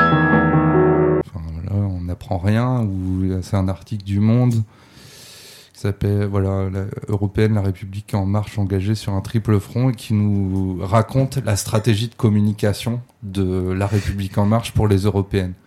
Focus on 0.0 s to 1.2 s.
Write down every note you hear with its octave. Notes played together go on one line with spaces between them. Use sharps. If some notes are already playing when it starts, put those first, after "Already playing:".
Already playing: E2 E6 G#6
D#3
E2
D#3
F#3
F#3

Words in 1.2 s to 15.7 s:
Enfin, voilà, on n'apprend rien. Ou c'est un article du Monde s'appelle voilà la européenne la République en marche engagée sur un triple front et qui nous raconte la stratégie de communication de la République en marche pour les européennes.